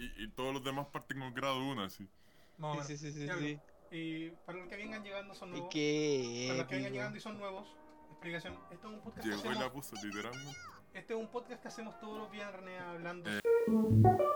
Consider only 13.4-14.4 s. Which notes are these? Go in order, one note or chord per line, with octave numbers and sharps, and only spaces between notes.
A#4
A3
A2
F#4
D5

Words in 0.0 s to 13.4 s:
y- y todos los demás parten con grado 1 así. Más o menos. sí, sí, sí, sí. Y para los que vengan llegando son Y nuevos. qué Para los que vengan llegando y son nuevos, explicación. Esto es un podcast Llegó y la puso literalmente. Este es un podcast que hacemos todos los viernes hablando Eh.